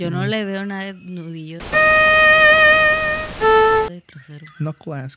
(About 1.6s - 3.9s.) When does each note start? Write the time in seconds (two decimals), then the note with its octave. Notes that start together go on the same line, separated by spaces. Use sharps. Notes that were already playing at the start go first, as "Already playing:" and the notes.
1.74 D#5
3.41 A4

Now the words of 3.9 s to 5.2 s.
de trasero. Knuckle ass,